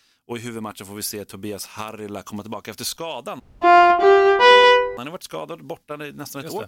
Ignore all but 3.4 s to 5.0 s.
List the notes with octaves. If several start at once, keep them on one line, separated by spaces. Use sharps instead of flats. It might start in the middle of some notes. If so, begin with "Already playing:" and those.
F4
G4
B4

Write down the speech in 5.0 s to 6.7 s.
Han har varit skadad borta i nästan ett år det.